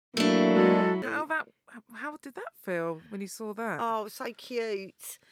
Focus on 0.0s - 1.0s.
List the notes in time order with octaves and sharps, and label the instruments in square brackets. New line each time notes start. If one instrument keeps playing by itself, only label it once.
[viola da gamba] F#3 E4 [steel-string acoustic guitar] A3 D4 [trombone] A#3
[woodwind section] G#3 F#4 A4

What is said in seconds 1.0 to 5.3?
how that how, did that feel when you saw that? Oh, so cute.